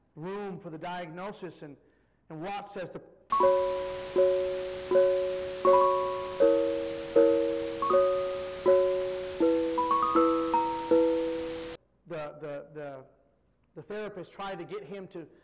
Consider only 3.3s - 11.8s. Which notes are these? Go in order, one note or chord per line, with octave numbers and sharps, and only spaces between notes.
C#6
F#4 C#5 B5
F#4 C#5
F#4 C#5
F#4 C#5 C#6
B5
C#6
E4 A#4 C#5
E4 A#4 C#5
C#6
F#4 C#5 D#6
F#4 C#5
E4 B4
B5
C#6
D#6
E4 B4 E6
A#5
E4 B4